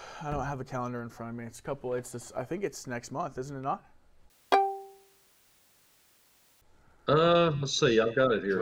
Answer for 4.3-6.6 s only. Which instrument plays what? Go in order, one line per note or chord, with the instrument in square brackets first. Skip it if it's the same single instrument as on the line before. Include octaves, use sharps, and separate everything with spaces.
[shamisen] G4 G5